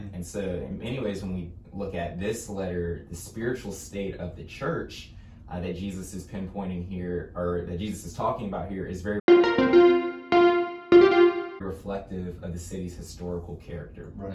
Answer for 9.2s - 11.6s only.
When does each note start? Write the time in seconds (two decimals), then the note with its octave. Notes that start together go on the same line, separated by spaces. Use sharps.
9.28 F4
9.44 A#4
9.58 C4
9.73 F4
10.32 F4
10.92 F4
11.01 G4
11.11 F4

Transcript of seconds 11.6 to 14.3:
reflective of the city's historical character Right.